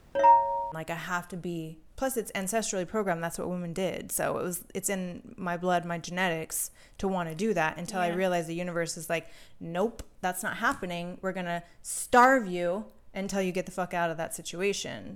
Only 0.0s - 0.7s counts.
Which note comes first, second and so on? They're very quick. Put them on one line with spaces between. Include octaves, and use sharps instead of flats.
C#5 E5 A#5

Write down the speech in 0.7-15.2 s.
Like I have to be. Plus, it's ancestrally programmed. That's what women did. So it was. It's in my blood, my genetics, to want to do that. Until I Yeah. realized the universe is like, nope, that's not happening. We're gonna starve you until you get the fuck out of that situation.